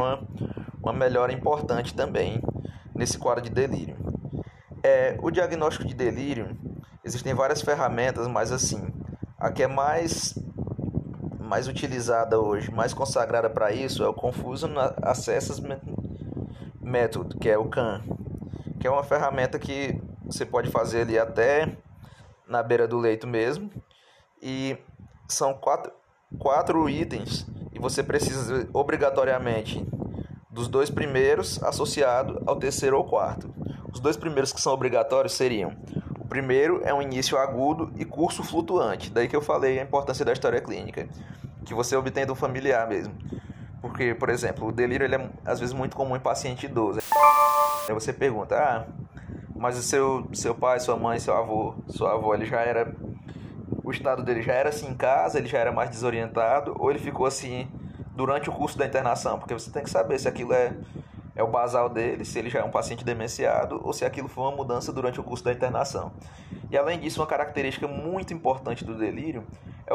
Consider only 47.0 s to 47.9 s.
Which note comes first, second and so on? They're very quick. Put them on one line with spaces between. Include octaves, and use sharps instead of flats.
A5 D5 C6 D6